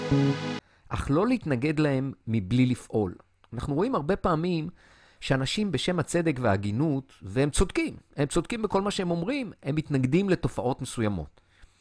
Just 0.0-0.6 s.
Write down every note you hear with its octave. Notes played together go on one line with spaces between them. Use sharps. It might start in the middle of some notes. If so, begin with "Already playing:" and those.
Already playing: G#2 D#3 B3 G#4 B4
C#3